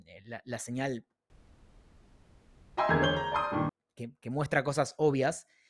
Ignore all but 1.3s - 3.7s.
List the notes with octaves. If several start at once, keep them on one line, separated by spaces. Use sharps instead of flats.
D#5 E5 G5 G#5 C6 E6
E2 D3 A#4 G#6
E2 C#5 G6 G7
A#5
D5 A5 C6 D#6
G2 A#2 D#3